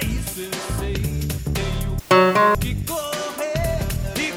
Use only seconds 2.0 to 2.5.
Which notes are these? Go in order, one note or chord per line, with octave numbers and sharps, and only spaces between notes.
F#3
G#3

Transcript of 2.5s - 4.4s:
que correr e